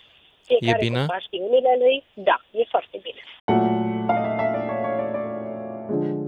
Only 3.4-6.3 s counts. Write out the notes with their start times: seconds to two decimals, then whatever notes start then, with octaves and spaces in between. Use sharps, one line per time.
3.48 A#2 F#3 A3 F#5
4.09 F5
4.17 D#5
4.24 E5
4.39 E5
4.54 D5
4.69 C#5
4.84 C#5
4.99 D5
5.14 D5
5.89 D3 F3 G#3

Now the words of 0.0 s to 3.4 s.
Fiecare bine? cu pasiunile lui, da, e foarte bine.